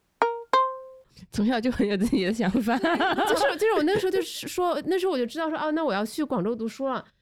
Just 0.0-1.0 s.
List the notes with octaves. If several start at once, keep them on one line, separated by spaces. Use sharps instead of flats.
A#4
C5